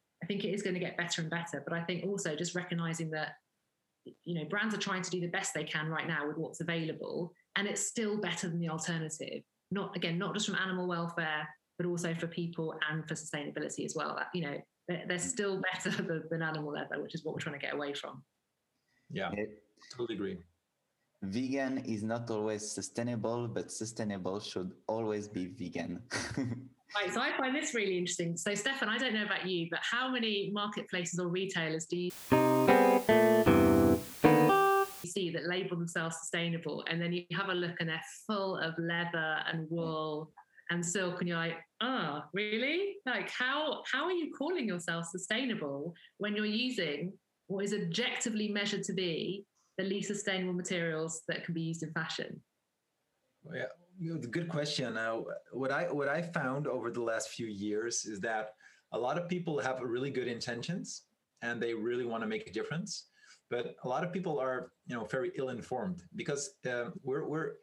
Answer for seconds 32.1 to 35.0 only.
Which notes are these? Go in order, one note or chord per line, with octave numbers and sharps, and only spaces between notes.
C3 D#4
G3 B3 C4 E4 G#4
A#2 A3
E2 G2 C3 E3
D3 D#3 A#3 B3
G4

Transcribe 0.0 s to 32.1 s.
I think it is going to get better and better, but I think also just recognizing that you know brands are trying to do the best they can right now with what's available, and it's still better than the alternative. Not again, not just from animal welfare, but also for people and for sustainability as well. That you know they're, they're mm. still better than, than, animal leather, which is what we're trying to get away from. Yeah, totally agree. Vegan is not always sustainable, but sustainable should always be vegan. right, so I find this really interesting. So, Stefan, I don't know about you, but how many marketplaces or retailers do you